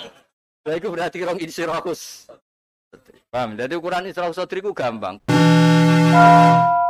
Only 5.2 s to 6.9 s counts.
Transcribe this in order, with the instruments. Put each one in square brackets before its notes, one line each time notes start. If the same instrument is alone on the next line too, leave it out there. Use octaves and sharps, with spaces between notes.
[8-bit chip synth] B2 E3 D4
[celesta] F5 B5 F6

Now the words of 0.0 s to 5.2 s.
Lah iku berarti rong insirakus. Paham? Jadi ukuran insirakus ku gampang.